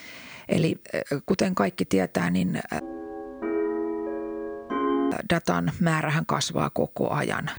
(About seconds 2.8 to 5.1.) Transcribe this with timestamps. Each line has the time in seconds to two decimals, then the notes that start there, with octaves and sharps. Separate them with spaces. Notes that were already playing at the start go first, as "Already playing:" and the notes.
Already playing: C4 E4 G#4 C#5
3.42 A#3 E4 G#4
4.07 C#5
4.70 A#3 C#4 F4 G#4 C6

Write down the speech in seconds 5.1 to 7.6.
datan määrähän kasvaa koko ajan.